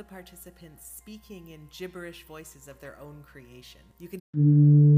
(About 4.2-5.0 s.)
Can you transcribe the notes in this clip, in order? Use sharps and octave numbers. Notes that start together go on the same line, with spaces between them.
D3